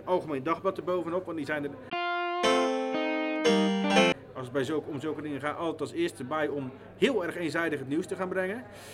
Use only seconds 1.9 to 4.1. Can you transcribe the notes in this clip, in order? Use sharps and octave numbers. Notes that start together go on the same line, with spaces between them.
F4
A3 C4
D#4
G3 A#3
D4
G3
F3 A3 C4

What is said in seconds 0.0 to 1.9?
Algemeen Dagblad erbovenop, want die zijn er,